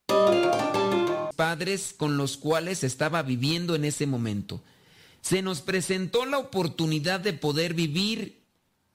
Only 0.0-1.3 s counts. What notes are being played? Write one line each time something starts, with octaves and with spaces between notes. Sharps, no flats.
G3 D#5
F4
F5
D#3
G5
D4
G3 A5
F4
D#3